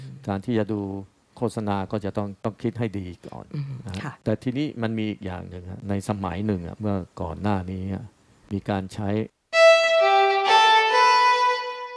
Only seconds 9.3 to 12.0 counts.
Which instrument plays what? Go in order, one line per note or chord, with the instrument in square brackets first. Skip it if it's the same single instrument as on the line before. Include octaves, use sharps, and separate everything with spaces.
[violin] E5
G4
A4
B4